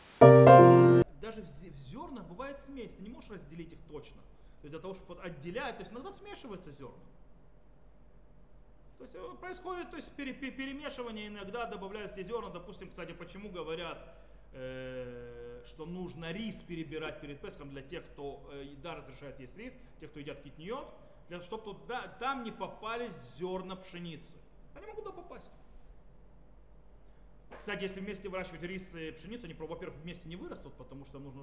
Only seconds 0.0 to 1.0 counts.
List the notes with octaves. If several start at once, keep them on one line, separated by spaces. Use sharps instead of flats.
C3 A#4 D5
C5 F5
F3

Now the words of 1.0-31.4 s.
даже в зе- в зернах бывает смесь, ты не можешь разделить их точно. То есть для того, чтобы отделять, то есть иногда смешиваются зерна. То есть э, происходит то есть, пере- пе- перемешивание, иногда добавляются зерна. Допустим, кстати, почему говорят, э, что нужно рис перебирать перед Песхом для тех, кто э, еда разрешает есть рис, тех, кто едят китниот, для чтобы туда, там не попались зерна пшеницы. Они могут туда попасть. Кстати, если вместе выращивать рис и пшеницу, они, во-первых, вместе не вырастут, потому что нужны